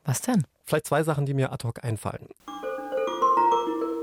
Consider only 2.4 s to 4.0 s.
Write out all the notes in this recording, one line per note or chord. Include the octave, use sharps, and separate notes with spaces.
D4 D6
A4 C5
D4
C5
A4
F4 D6
A#4 C6
F4 A#5
A#4 D6
E4
A#4